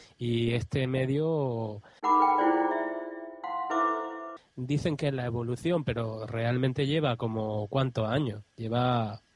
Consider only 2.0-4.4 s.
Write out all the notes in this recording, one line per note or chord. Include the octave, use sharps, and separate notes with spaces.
D#4 G#4 A#4 F#5 B5 D6
A4 B4 G5
E4 F4 G#4 C5 D5
E5
F5 F#5 C6
E4 A4 B4 C5 E5 D6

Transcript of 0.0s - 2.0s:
y este medio